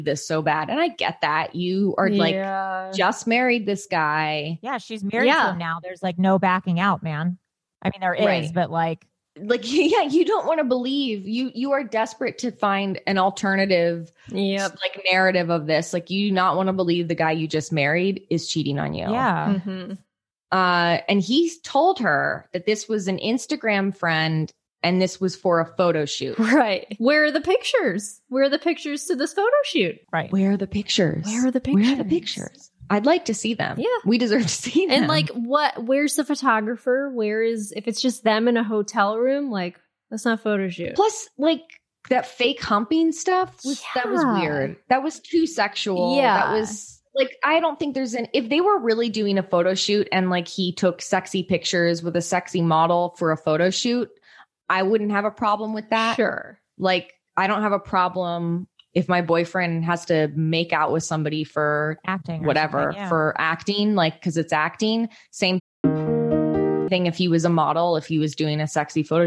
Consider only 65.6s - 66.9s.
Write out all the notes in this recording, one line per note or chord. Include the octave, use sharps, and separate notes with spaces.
D#3
A#3
D#4
G4